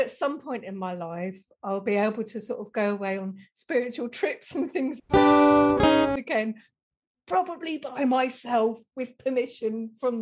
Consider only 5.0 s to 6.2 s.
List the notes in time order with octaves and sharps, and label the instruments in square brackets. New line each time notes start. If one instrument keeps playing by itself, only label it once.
[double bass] D4 [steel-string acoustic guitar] G4 B4 D5
[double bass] C#4 [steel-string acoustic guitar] D#4 G#4